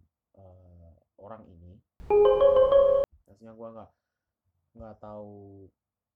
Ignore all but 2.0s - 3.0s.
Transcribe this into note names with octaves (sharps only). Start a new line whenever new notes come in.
G#4
C5
C#5
C5
C#5